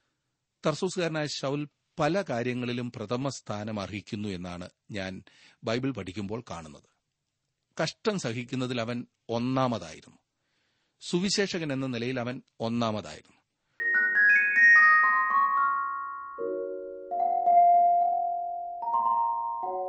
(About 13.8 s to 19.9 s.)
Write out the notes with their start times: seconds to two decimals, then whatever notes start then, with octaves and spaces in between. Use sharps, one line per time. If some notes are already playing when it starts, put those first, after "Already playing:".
Already playing: D#4 F#4 A#4 A#6
13.94 F#6
14.15 G#6
14.29 D#7
14.36 C#7
14.56 A#6
14.76 D#6
15.03 C6
15.30 C#6
15.57 F6
16.38 D#4 F#4 A#4 C#5
17.11 F5
17.20 F#5
17.46 F5
17.74 F5
18.01 F#5
18.82 A#5
18.94 C6
19.05 A#5
19.63 F#4 C#5 F#5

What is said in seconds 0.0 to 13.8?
തർസൂസുകാരനായ ശൗൽ പല കാര്യങ്ങളിലും പ്രഥമ സ്ഥാനം അർഹിക്കുന്നു എന്നാണ് ഞാൻ ബൈബിൾ പഠിക്കുമ്പോൾ കാണുന്നത്. കഷ്ടം സഹിക്കുന്നതിൽ അവൻ ഒന്നാമതായിരുന്നു. സുവിശേഷകൻ എന്ന നിലയിൽ അവൻ ഒന്നാമതായിരുന്നു.